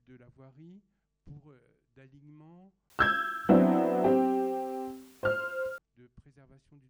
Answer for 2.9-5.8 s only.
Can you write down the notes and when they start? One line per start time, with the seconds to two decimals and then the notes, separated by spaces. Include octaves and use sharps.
2.99 E6 G6 G#6
3.49 F#3 B3 C4 D4 E4
4.04 C4 G4
5.23 C5 F6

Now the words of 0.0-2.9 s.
de la voirie pour d'alignement,